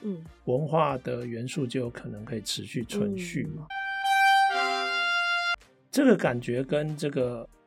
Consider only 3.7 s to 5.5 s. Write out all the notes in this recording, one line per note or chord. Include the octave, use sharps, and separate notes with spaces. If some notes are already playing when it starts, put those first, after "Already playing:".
Already playing: G5
G5
C4 G4 F5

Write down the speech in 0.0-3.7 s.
嗯，文化的元素就有可能可以持续存续嘛。